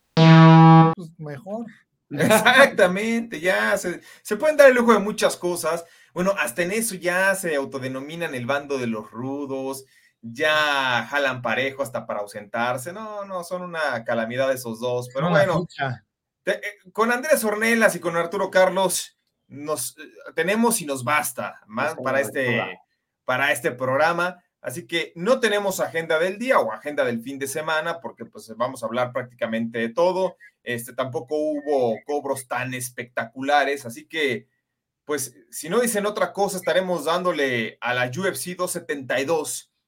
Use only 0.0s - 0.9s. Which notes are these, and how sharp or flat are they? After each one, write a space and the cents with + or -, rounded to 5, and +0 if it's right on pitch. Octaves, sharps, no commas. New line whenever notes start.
E3 -25